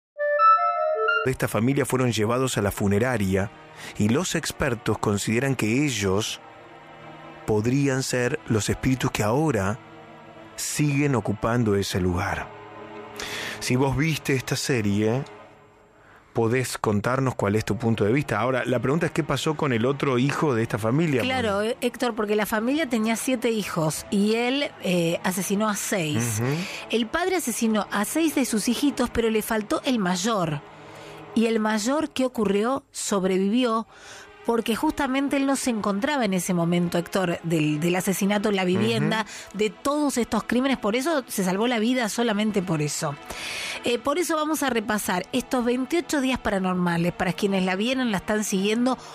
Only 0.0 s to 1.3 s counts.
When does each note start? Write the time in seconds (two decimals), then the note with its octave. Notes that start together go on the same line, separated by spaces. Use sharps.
0.19 D5
0.39 E6
0.58 F5
0.76 D#5
0.95 A4
1.08 F6